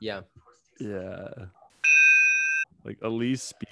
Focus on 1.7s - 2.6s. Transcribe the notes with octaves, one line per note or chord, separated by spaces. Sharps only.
G6 D#7 E7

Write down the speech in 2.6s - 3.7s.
Like Elise speaks.